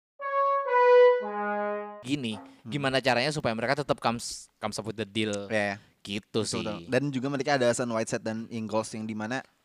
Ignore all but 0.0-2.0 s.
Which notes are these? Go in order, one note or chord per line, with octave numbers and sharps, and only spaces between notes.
C#5
B4
G#3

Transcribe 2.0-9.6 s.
gini, gimana caranya supaya mereka tetap comes comes up with the deal. Ya, ya. Gitu sih. Betul, betul. Dan juga mereka ada Hassan Whiteside dan Ingles yang di mana